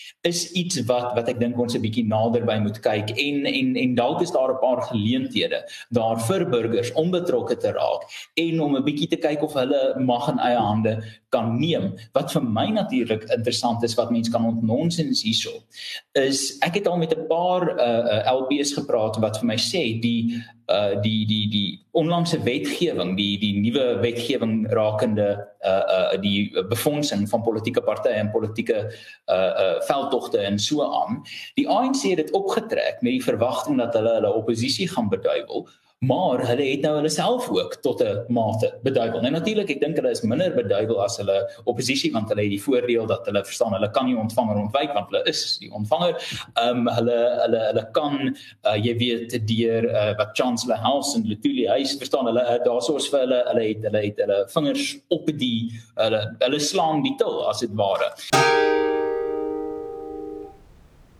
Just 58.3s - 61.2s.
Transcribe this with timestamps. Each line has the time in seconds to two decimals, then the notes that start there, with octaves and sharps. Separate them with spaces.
58.33 D#4 G4 G#4 A#4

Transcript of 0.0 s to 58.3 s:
is iets wat wat ek dink ons 'n bietjie naderby moet kyk en en en dalk is daar 'n paar geleenthede daar vir burgers om betrokke te raak en om 'n bietjie te kyk of hulle mag in eie hande kan neem. Wat vir my natuurlik interessant is wat mense kan ontnonsens hierso is ek het al met 'n paar uh, uh LPs gepraat wat vir my sê die uh die die die onlangse wetgewing die die nuwe wetgewing rakende uh uh die befondsing van politieke partye en politieke uh uh veldtogte en so aan. Die ANC het dit opgetrek met die verwagting dat hulle hulle oppositie gaan beduiwel maar hulle het nou hulle self ook tot 'n mate beduiwel. Nou natuurlik, ek dink hulle is minder beduiwel as hulle oppositie want hulle het die voordeel dat hulle verstaan hulle kan nie ontvanger ontwyk want hulle is die ontvanger. Ehm um, hulle hulle hulle kan uh, jy weet deur uh, wat Chancellor House en Lutuli huis verstaan hulle uh, daarsoos vir hulle hulle het hulle het hulle vingers op die hulle hulle slaan die til as dit ware.